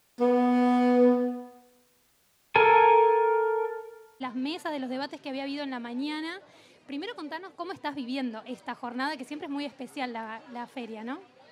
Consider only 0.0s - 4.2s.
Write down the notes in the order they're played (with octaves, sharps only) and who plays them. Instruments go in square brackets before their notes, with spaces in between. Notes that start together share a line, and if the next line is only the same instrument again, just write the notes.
[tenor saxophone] B3
[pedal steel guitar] A4 A#4 G#5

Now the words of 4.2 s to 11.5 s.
las mesas, de los debates que había habido en la mañana. Primero contanos cómo estás viviendo esta jornada, que siempre es muy especial la, feria, ¿no?